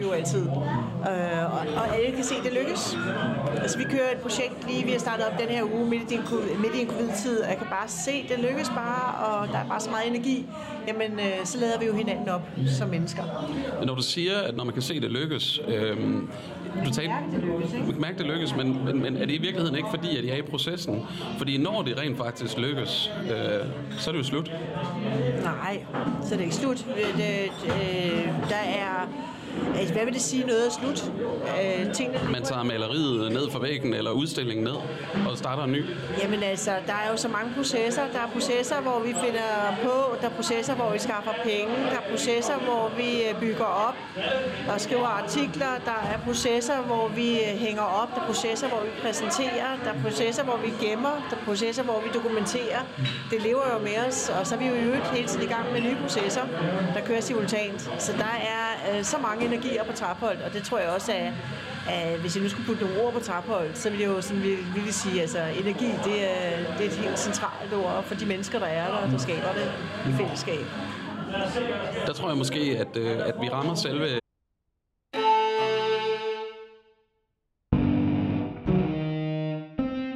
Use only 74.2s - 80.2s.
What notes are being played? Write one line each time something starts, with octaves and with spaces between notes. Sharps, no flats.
A3 C4 A4 A5
C3 F#3 E5
A1 G2 D3 B3
C#2 D#3 F#3
D#3
C4